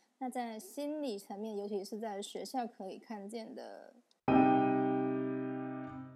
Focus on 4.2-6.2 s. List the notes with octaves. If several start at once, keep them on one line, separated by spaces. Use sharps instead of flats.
C3 G3 D#4 G5 D#7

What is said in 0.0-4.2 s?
那在心理层面，尤其是在学校可以看见的